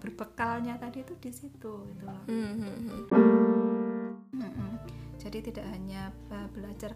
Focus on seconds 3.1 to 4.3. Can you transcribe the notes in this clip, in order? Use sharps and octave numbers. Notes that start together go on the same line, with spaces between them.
G3 A3 A#3